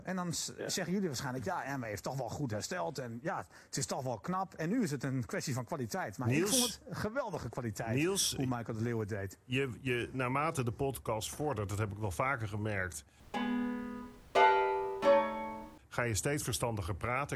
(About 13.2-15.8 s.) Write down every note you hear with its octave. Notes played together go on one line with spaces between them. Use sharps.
G#3 B3
G4 A#4 B4 D#5 F5 A5
A3 D#4 C#5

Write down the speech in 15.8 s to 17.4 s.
ga je steeds verstandiger praten.